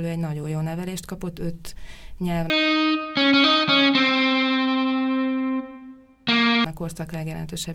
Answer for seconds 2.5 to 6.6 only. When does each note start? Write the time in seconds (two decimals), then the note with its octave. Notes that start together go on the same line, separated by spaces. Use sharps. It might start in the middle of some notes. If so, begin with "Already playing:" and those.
Already playing: D#4
3.17 C#4
3.34 C#4
3.44 D#4
3.69 C#4
3.95 C4
6.28 A#3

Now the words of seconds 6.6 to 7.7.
a korszak legjelentősebb